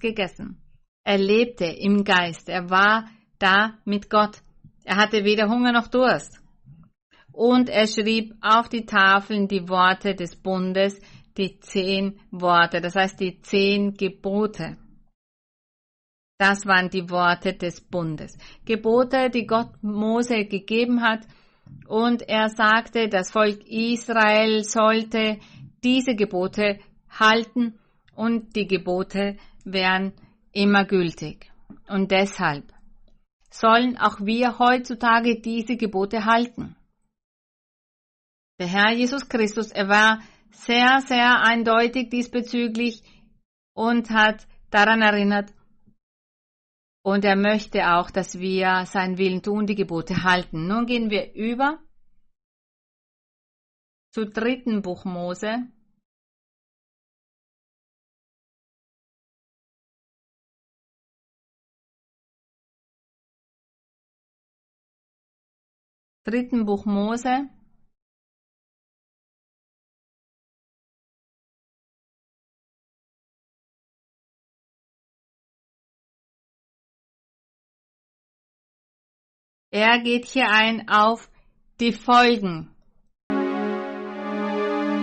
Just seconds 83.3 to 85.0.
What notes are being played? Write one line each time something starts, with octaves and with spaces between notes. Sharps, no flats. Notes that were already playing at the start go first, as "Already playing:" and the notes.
Already playing: G#3 C#4 F#4
G#3 D4 G#4 D5